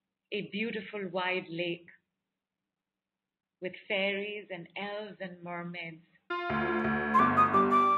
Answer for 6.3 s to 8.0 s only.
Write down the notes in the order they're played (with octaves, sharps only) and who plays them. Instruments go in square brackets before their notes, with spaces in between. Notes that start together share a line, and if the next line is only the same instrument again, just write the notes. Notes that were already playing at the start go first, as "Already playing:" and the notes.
Already playing: [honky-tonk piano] F4
D2
D2
[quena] C6
[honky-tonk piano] G1 [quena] D6
[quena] D#6
[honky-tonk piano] G3 [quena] D6
[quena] D6